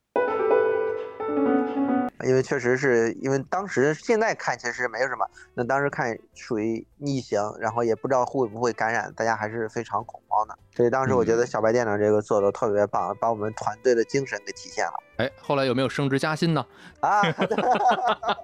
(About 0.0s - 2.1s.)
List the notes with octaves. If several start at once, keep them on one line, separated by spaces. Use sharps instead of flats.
B4
A4
G4
B4
A4
D4
C#4
B3
C#4
B3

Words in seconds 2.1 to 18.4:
因为确实是因为当时现在看其实没有什么，那当时看属于逆行，然后也不知道会不会感染，大家还是非常恐慌的。所以当时我觉得小白店长这个做的特别棒，把我们团队的精神给体现了。哎，后来有没有升职加薪呢？啊，